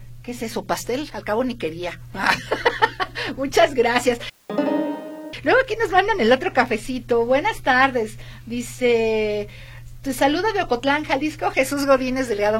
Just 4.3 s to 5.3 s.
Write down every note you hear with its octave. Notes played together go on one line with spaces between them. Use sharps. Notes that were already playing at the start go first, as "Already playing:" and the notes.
G#3
D4
D#4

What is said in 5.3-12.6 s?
Luego aquí nos mandan el otro cafecito. Buenas tardes. Dice, te saluda de Ocotlán, Jalisco, Jesús Godínez Delgado.